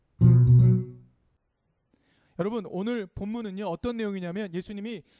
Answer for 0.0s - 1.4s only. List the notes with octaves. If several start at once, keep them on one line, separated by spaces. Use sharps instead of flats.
B2 F3
B2
F#3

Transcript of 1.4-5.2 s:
여러분, 오늘 본문은요, 어떤 내용이냐면 예수님이